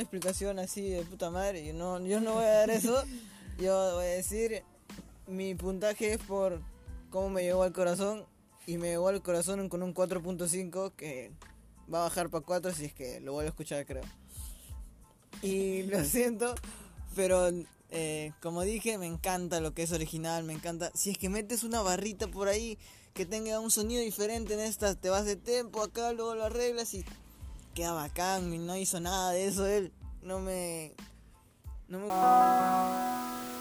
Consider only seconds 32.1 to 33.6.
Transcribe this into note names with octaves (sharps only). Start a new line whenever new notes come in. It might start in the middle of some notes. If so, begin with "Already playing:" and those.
Already playing: F#3 E4
B3
E4
F#3